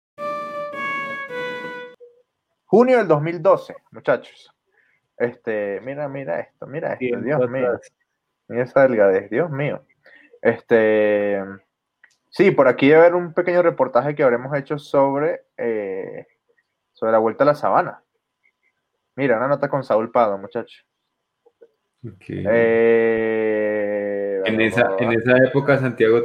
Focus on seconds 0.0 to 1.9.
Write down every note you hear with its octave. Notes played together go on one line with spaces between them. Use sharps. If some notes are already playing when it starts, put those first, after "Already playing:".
D5
C#5
B4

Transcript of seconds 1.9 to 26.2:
junio del 2012, muchachos. Este, mira, mira esto, mira esto, Dios mío. Mira esa delgadez, Dios mío. Este, sí, por aquí debe haber un pequeño reportaje que habremos hecho sobre, eh, sobre la vuelta a la sabana. Mira, una nota con Saúl Pado, muchacho. Ok. Eh, en, esa, en esa época Santiago